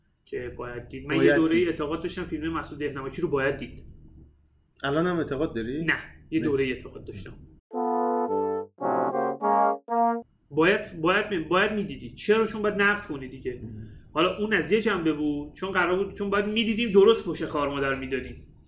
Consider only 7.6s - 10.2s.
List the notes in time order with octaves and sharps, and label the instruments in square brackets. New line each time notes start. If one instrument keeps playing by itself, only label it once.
[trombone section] B3 F4 A4
G2 A4
A2 C3 F3 F#3 C#4 D4
C#3 A#3 F#4 G4 C5
G#3 A#3 C#4
A#3